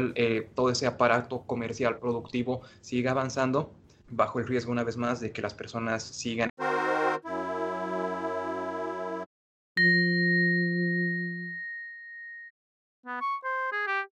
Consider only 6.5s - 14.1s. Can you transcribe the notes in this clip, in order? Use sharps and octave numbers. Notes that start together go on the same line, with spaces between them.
D#3 C4 F#4 A#4 C5
F#2 E4
F3 A#6
B3
C#6
C5
G#4
G4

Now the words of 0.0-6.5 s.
el, eh, todo ese aparato comercial productivo siga avanzando bajo el riesgo una vez más de que las personas sigan